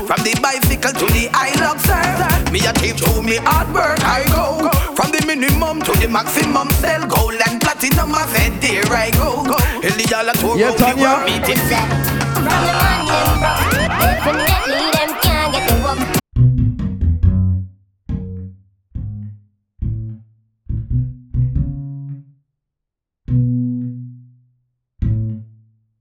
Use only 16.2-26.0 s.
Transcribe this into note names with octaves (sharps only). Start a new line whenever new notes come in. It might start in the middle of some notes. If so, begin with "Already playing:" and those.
B2
A2
F#2
E2
F#2
F#2
G#2
A2
A2
B2
B2
C#3
B2
A2